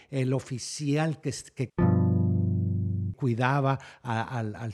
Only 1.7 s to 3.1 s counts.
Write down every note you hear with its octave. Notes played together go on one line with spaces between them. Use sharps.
G2 B2 F3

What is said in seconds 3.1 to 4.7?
cuidaba al, al